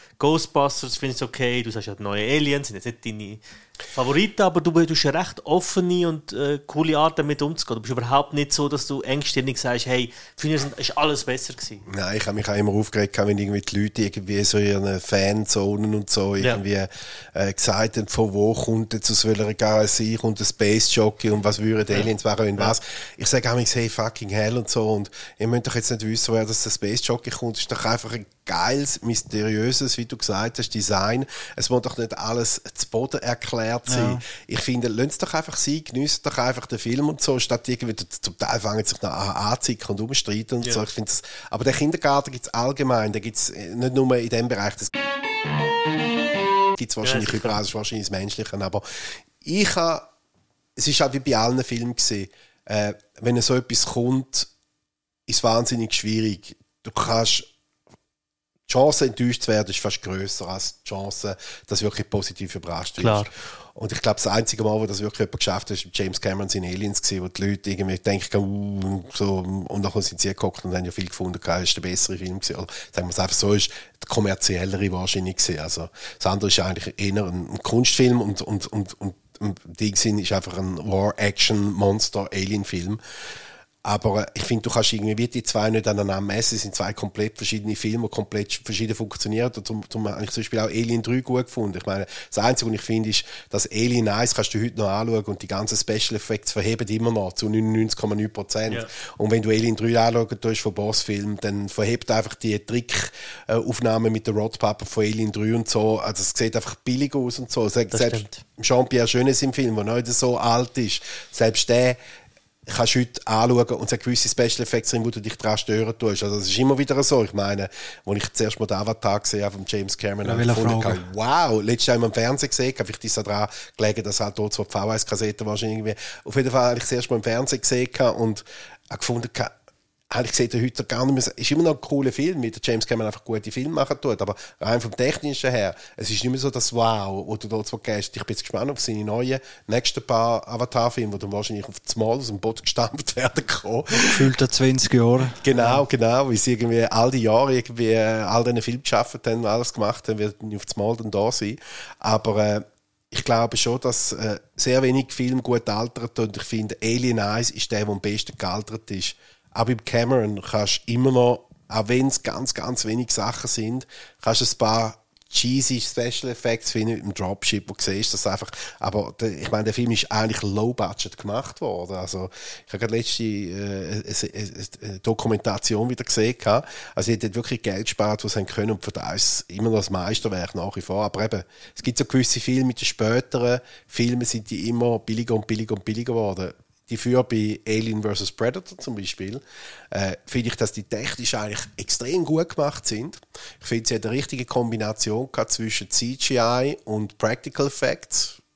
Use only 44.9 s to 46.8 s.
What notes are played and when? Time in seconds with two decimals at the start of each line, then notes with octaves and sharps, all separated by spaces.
44.95 C#4
45.25 A4
45.45 D2
45.60 A#4
45.85 D#3
45.98 A#3
46.17 D4
46.35 G3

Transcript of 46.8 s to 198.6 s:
gibt es wahrscheinlich ja, überall, das ist wahrscheinlich das Menschliche, aber ich habe, es ist halt wie bei allen Filmen gesehen, äh, wenn so etwas kommt, ist es wahnsinnig schwierig. Du kannst die Chance, enttäuscht zu werden, ist fast grösser als die Chance, dass wirklich positiv überrascht Klar. Und ich glaube, das einzige Mal, wo das wirklich jemand geschafft hat, ist James Cameron in Aliens gewesen, wo die Leute irgendwie denken, uh, so, und nachher sind sie geguckt und haben ja viel gefunden, das ist der bessere Film gewesen. Oder sagen wir es einfach so, ist der kommerziellere wahrscheinlich gewesen. Also, das andere ist eigentlich eher ein, Kunstfilm und, und, und, und, und Ding ist einfach ein War-Action-Monster-Alien-Film. Aber äh, ich finde, du kannst irgendwie die zwei nicht aneinander messen. Es sind zwei komplett verschiedene Filme, die komplett verschieden funktionieren. Und zum, zum, ich zum Beispiel auch Alien 3 gut gefunden. Ich meine, das Einzige, was ich finde, ist, dass Alien 1 kannst du heute noch anschauen und die ganzen Special Effects verheben immer noch zu 99,9 Prozent. Ja. Und wenn du Alien 3 anschauen tust von Bossfilm, dann verhebt einfach die Trickaufnahme mit der Rod Papa von Alien 3 und so. Also es sieht einfach billig aus und so. Selbst Jean-Pierre Schönes im Film, der nicht so alt ist, selbst der kannst du heute anschauen und es hat gewisse Special Effects drin, wo du dich daran stören tust. Also das ist immer wieder so. Ich meine, als ich zuerst mal den Avatar gesehen habe von James Cameron, habe ich gefunden, wow, letztes Jahr im Fernsehen gesehen, habe ich das daran gelegen, dass halt dort so VHS-Kassetten wahrscheinlich irgendwie, auf jeden Fall habe ich das erste Mal im Fernsehen gesehen und habe gefunden, eigentlich sieht er heute gar nicht mehr, ist immer noch ein cooler Film, mit der James Cameron einfach gute Filme machen tut, aber rein vom Technischen her, es ist nicht mehr so das Wow, wo du dort so gehst. Ich bin jetzt gespannt auf seine neuen, nächsten paar Avatar-Filme, die dann wahrscheinlich auf das Mal aus dem Boden gestampft werden kommen. Gefühlt 20 Jahre. Genau, genau, weil sie irgendwie all die Jahre irgendwie äh, all diesen Film geschafft haben, alles gemacht haben, wird auf das Mal dann da sein. Aber, äh, ich glaube schon, dass äh, sehr wenig Filme gut altert und ich finde, Alien 1 ist der, der am besten gealtert ist auch beim Cameron kannst du immer noch, auch wenn es ganz, ganz wenig Sachen sind, kannst du ein paar cheesy Special Effects finden dem Dropship, wo du siehst, das einfach, aber der, ich meine, der Film ist eigentlich low budget gemacht worden. Also, ich habe gerade letzte äh, eine, eine Dokumentation wieder gesehen, also, sie hat wirklich Geld gespart, was sie können, und für das ist immer noch das Meisterwerk nach wie vor. Aber eben, es gibt so gewisse Filme mit den späteren Filmen sind die immer billiger und billiger und billiger geworden die für bei Alien vs. Predator zum Beispiel, äh, finde ich, dass die technisch eigentlich extrem gut gemacht sind. Ich finde, sie hat eine richtige Kombination gehabt zwischen CGI und Practical Effects.